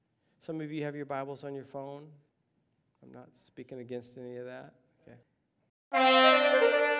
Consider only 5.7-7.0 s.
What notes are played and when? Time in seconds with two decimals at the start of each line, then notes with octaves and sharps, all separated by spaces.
5.93 C4 F5
6.03 G5
6.13 F5
6.23 D#5
6.32 D4 D5
6.42 D5
6.52 C5
6.61 A#4
6.72 D5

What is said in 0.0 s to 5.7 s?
Some of you have your Bibles on your phone. I'm not speaking against any of that. Okay.